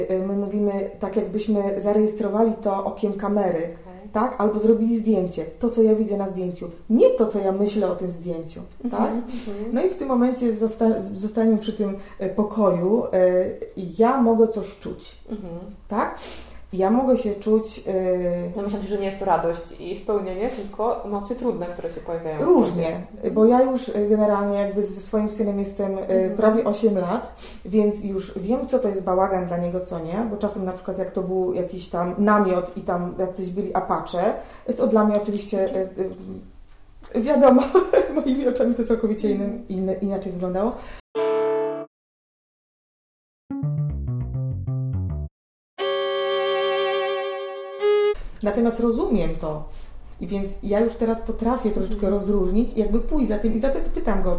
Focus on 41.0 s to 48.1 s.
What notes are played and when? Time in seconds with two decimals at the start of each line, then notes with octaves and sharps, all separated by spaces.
41.16 D3 E4 A4
43.51 C#4
43.63 D3
43.78 D3
43.89 C#2
44.07 B2
44.20 B1
44.34 C3
44.51 F#1
44.67 C3
44.93 F#2
45.09 D2
45.79 G4 C#5
47.80 G#4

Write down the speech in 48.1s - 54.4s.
Natomiast rozumiem to, i więc ja już teraz potrafię troszeczkę rozróżnić, jakby pójść za tym i zapytam go,